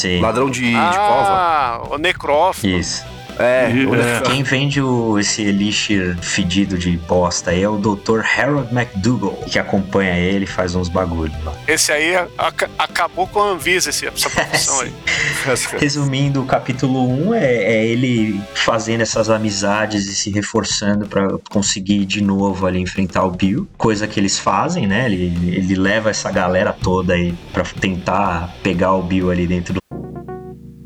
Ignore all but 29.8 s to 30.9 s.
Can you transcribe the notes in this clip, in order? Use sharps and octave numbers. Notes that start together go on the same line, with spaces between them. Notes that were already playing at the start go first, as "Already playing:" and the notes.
C#2 C3 D#3 F#3 A#3 F4
F#4
F4
F#4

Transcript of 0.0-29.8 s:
Sim. Ladrão de, de cova. Ah, o Necrófilo. Isso. É, é. Quem vende o, esse elixir fedido de bosta aí é o Dr. Harold McDougall, que acompanha ele e faz uns bagulho lá. Esse aí aca- acabou com a Anvisa, esse- essa profissão aí. Resumindo, o capítulo 1 é, é ele fazendo essas amizades e se reforçando pra conseguir de novo ali enfrentar o Bill, coisa que eles fazem, né? Ele, ele leva essa galera toda aí pra tentar pegar o Bill ali dentro do